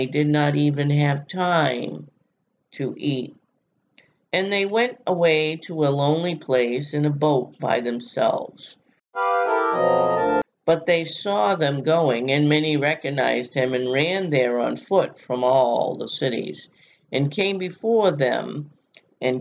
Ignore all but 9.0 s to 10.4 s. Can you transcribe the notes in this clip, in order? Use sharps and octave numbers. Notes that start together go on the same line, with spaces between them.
G4 B4 F5
E4 G4 A4 A#4
F2 B2 F3 F#3 D#5 A#5
D2 F3 A#4 A5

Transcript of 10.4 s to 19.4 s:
But they saw them going, and many recognized him and ran there on foot from all the cities, and came before them, and